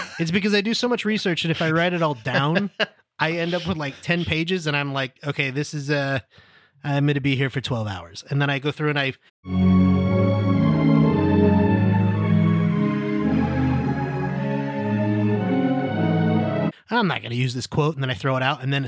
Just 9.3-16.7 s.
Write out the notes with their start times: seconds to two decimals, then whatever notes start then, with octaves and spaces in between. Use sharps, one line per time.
9.42 F#2 C#3 F#3 C#6
9.96 G#2 F#3 C#4
10.49 D#2 D#3 A3 C#4 C6
11.03 F#2 C#3 G#3 D#4 A5
11.57 G#2 D#3 F#3
12.09 G#2 E3 G#3 C#6
12.62 C#3 G#3 D#4 C6
13.17 E2 C3 D#3 A3 C4 G#5
13.70 D#2 C#3 F#3
14.23 C#3 G#3 C#4 A5
14.75 A2 G#3 D#4 A5
15.29 C#3 F#3 C4 F#5
15.82 G#2 E3 A3 D#4 F#5
16.36 C#3 E3 G#3 D#4 E5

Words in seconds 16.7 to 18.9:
I'm not going to use this quote and then I throw it out and then